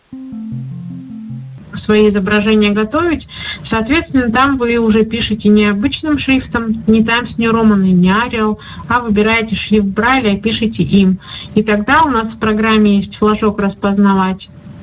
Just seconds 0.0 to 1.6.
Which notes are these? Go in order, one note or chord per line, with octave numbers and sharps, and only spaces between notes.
C4
A3
C3
F3
C4
A3
C3